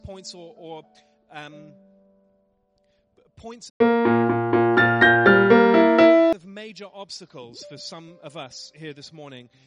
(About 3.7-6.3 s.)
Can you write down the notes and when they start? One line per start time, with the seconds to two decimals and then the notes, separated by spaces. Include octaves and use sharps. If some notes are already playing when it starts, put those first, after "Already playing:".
3.80 A#3
4.05 A#2
4.29 A#2
4.53 A#2
4.77 A#2 F6 A6
5.01 A#2 G6 A#6
5.26 G3 F6 A6
5.50 A#3
5.74 E4
5.98 E4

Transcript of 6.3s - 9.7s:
of major obstacles for some of us here this morning